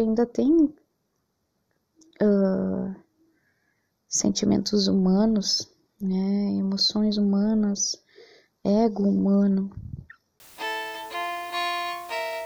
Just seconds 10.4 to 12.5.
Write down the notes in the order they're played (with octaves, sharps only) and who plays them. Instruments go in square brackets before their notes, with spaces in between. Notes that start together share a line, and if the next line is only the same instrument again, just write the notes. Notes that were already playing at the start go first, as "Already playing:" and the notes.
[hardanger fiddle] E4 A4
F4
F4 C#6
A#4 E5